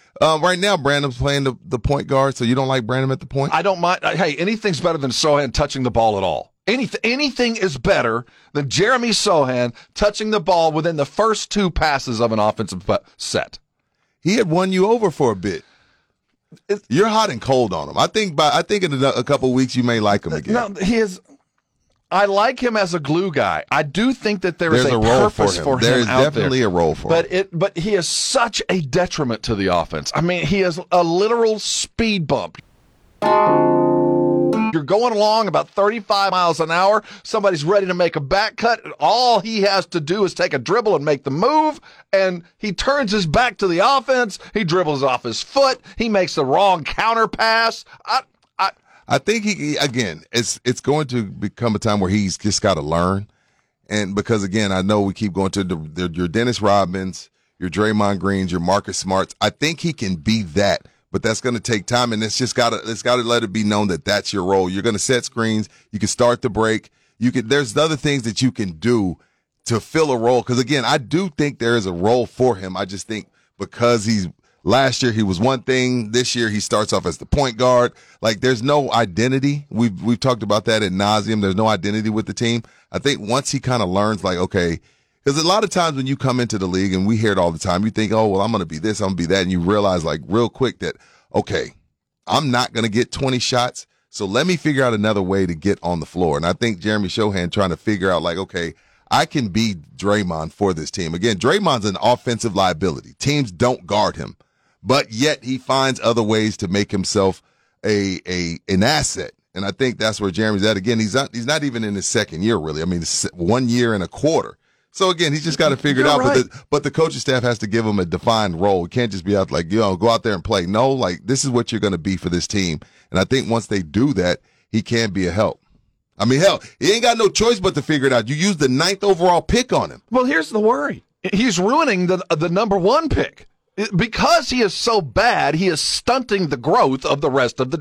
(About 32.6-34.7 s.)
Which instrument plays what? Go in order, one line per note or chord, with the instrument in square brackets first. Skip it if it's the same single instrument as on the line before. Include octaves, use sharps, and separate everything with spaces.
[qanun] G#3 F#4 [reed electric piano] D#5 A5
[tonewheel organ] D3 F3 C4
[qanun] A3